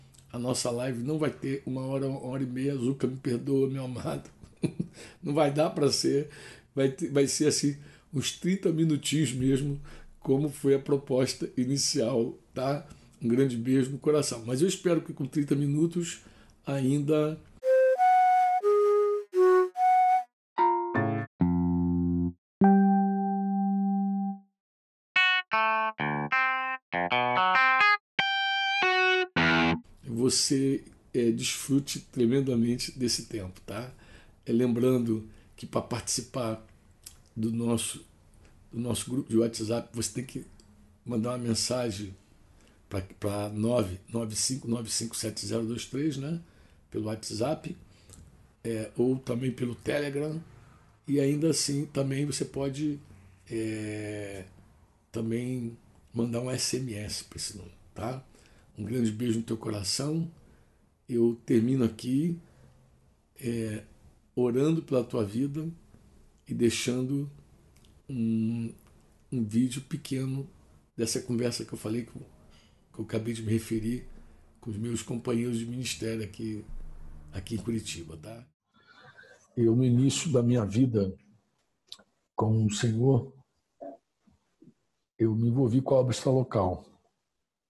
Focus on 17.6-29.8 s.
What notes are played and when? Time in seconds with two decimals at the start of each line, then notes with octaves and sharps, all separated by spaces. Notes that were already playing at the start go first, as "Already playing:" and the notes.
17.64 C5
17.98 F#5
18.63 G#4
19.34 F#4
19.77 F#5
20.58 F4 A#5 B5
20.94 A2 C#3 A6
21.41 F2
22.61 G3 G5
25.16 F#4
25.53 A3
26.00 D2
26.32 C4
26.94 F2
27.12 B2
27.37 F#3
27.55 C4
27.81 G#4
28.20 G5
28.83 F#4
29.37 E2